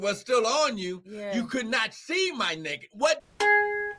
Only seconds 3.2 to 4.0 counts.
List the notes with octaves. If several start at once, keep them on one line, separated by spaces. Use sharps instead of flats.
G#4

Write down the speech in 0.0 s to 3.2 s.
was still on you, Yeah. you could not see my naked. What